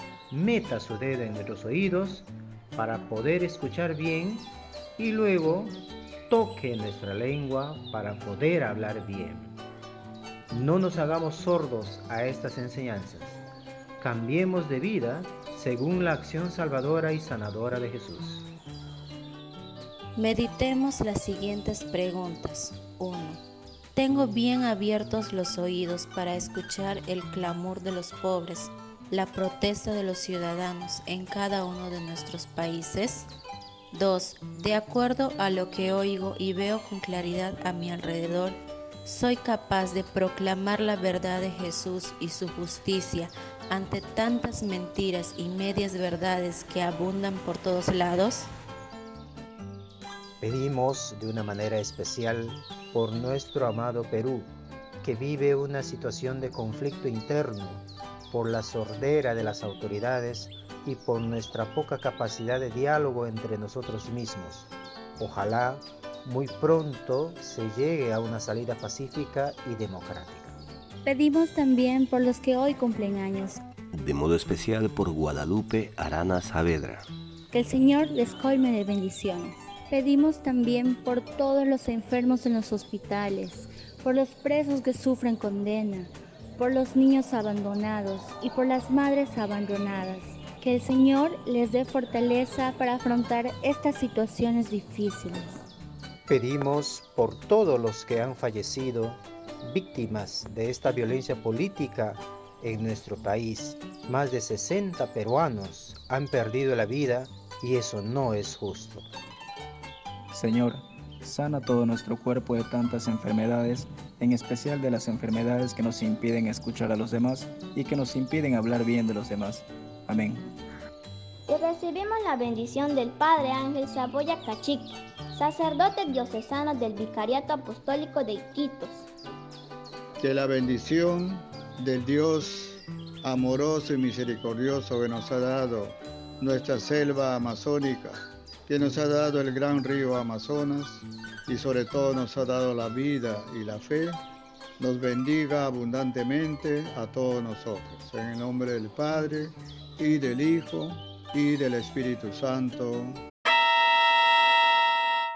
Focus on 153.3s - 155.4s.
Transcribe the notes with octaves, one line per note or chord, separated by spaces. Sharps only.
E5 A#5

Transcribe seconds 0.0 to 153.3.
meta su dedo en nuestros oídos para poder escuchar bien y luego toque nuestra lengua para poder hablar bien. No nos hagamos sordos a estas enseñanzas. Cambiemos de vida según la acción salvadora y sanadora de Jesús. Meditemos las siguientes preguntas. 1. Tengo bien abiertos los oídos para escuchar el clamor de los pobres la protesta de los ciudadanos en cada uno de nuestros países? 2. De acuerdo a lo que oigo y veo con claridad a mi alrededor, ¿soy capaz de proclamar la verdad de Jesús y su justicia ante tantas mentiras y medias verdades que abundan por todos lados? Pedimos de una manera especial por nuestro amado Perú, que vive una situación de conflicto interno por la sordera de las autoridades y por nuestra poca capacidad de diálogo entre nosotros mismos. Ojalá muy pronto se llegue a una salida pacífica y democrática. Pedimos también por los que hoy cumplen años. De modo especial por Guadalupe Arana Saavedra. Que el Señor les colme de bendiciones. Pedimos también por todos los enfermos en los hospitales, por los presos que sufren condena, por los niños abandonados y por las madres abandonadas. Que el Señor les dé fortaleza para afrontar estas situaciones difíciles. Pedimos por todos los que han fallecido víctimas de esta violencia política en nuestro país. Más de 60 peruanos han perdido la vida y eso no es justo. Señor, sana todo nuestro cuerpo de tantas enfermedades en especial de las enfermedades que nos impiden escuchar a los demás y que nos impiden hablar bien de los demás. Amén. Y recibimos la bendición del Padre Ángel Saboya Cachique, sacerdote diocesano del Vicariato Apostólico de Iquitos. Que la bendición del Dios amoroso y misericordioso que nos ha dado nuestra selva amazónica, que nos ha dado el gran río Amazonas, y sobre todo nos ha dado la vida y la fe, nos bendiga abundantemente a todos nosotros. En el nombre del Padre, y del Hijo, y del Espíritu Santo.